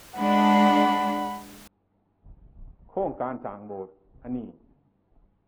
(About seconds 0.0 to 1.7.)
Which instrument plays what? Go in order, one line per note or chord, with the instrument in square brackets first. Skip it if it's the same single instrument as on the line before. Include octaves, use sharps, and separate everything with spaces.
[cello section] G#3 D4 [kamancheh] F#5 B5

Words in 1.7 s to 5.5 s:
โครงการสร้างโบสถ์อันนี้